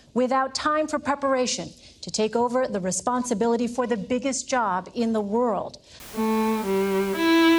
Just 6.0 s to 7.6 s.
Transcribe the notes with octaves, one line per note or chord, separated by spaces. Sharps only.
A3
G3
E4